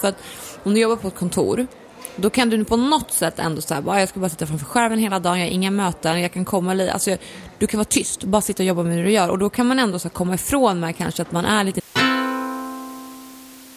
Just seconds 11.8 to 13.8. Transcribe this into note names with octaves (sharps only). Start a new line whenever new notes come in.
C4 E4 F4 A4 B4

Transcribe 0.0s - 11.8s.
För att om du jobbar på ett kontor, då kan du på något sätt ändå säga bara jag ska bara sitta framför skärmen hela dagen, jag har inga möten, jag kan komma lite, alltså du kan vara tyst, bara sitta och jobba med det du gör. Och då kan man ändå så här, komma ifrån med kanske att man är lite